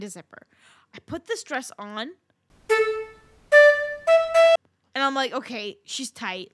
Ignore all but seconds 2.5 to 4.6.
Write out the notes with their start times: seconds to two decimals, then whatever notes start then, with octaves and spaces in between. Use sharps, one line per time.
2.70 A4
3.52 D5
4.07 E5
4.34 E5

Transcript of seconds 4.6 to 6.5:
and I'm like, okay, she's tight.